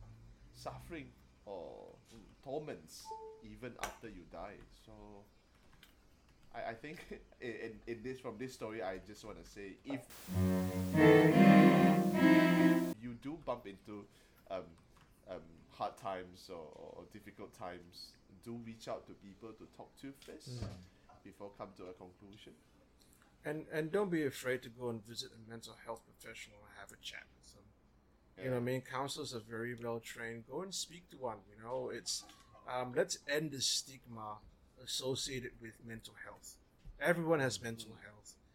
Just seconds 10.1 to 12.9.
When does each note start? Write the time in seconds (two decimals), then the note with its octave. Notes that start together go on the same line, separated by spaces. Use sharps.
10.31 F#2
10.95 D#3 E3 B3 A4
11.32 D#3 F#3 G3 C4 F4
12.14 F3 C4 D#4 E4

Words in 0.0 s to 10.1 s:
suffering or torments even after you die. So I, I think in, in, this from this story I just want to say if